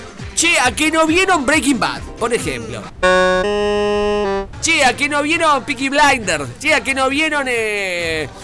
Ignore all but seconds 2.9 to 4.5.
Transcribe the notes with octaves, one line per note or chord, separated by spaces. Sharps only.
F#3
G#3
G3